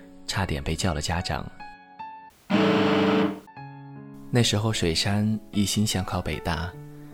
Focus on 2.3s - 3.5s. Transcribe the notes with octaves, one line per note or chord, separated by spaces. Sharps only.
G3 D4 D#4 G#4 A4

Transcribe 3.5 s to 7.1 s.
那时候水杉一心想考北大，